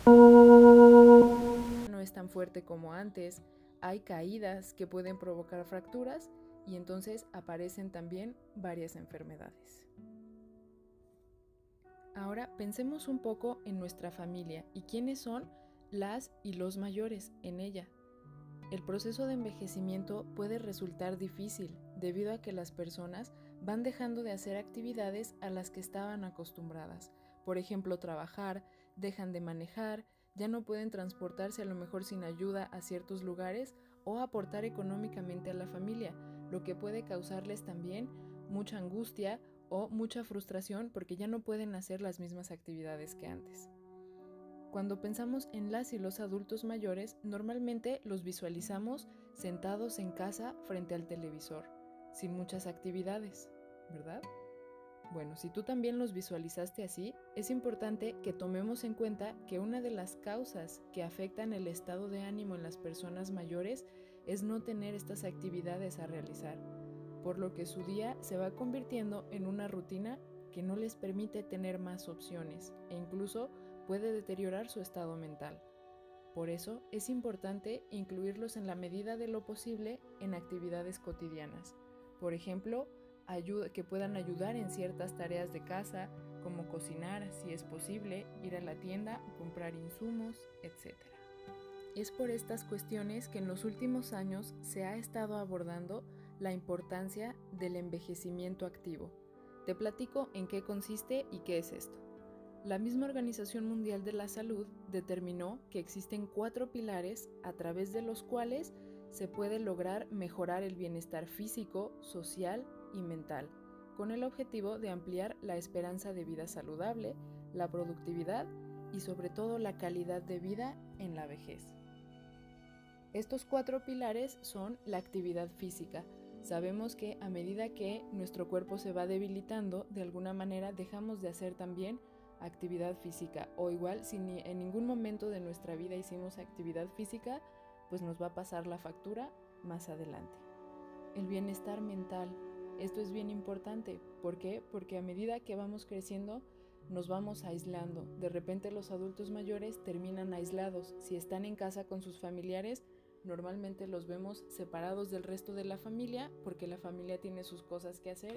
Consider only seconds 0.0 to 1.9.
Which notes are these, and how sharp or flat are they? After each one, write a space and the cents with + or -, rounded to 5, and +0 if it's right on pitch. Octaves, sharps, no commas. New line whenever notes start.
A#3 +40